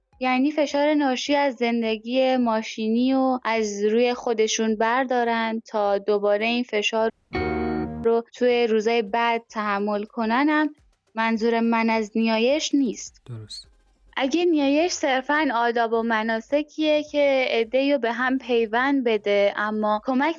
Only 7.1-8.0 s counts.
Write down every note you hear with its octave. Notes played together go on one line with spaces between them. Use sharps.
D#2 D#3 A#3 F#4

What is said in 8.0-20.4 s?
رو توی روزای بعد تحمل کنن. منظور من از نیایش نیست. درست. اگه نیایش صرفا آداب و مناسکیه که عده رو به هم پیوند بده اما کمک